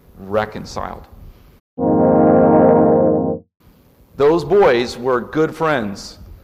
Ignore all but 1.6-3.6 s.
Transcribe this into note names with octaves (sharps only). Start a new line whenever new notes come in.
F2 G#2 D#3 A#3 C4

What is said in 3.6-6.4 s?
Those boys were good friends